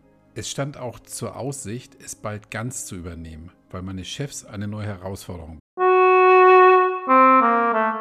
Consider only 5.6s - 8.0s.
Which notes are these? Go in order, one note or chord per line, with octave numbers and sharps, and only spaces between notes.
F#4
C4
A#3
A3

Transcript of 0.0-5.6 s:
Es stand auch zur Aussicht, es bald ganz zu übernehmen, weil meine Chefs eine neue Herausforderung